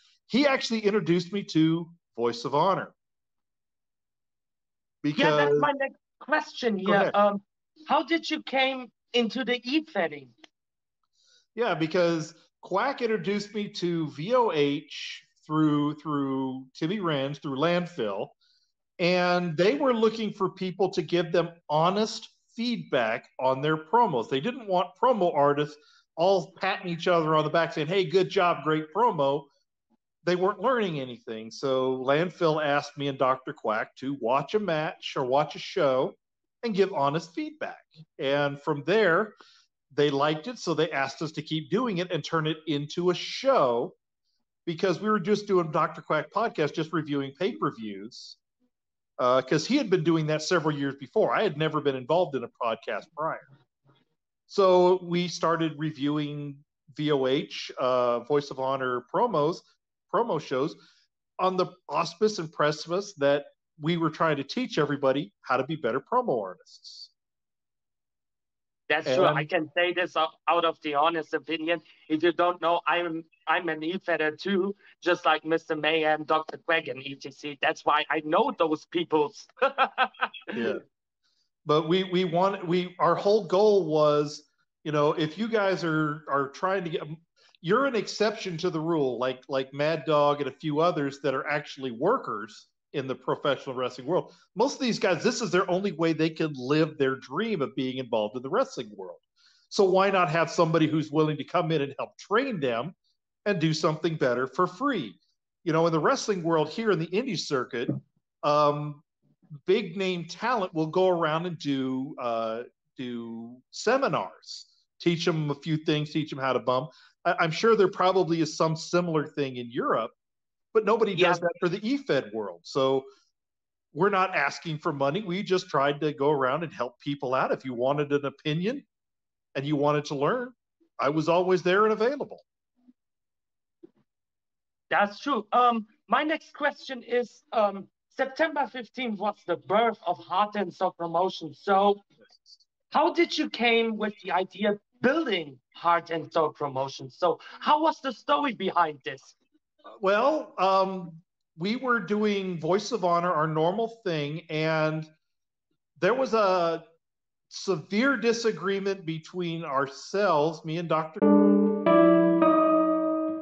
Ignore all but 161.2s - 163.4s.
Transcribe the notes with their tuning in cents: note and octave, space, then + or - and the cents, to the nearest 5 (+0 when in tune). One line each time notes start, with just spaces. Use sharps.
G#3 -40 D4 +0 A4 +0
F3 +25 E4 +0 D5 +0
D#4 +30 D5 -20 D#6 +0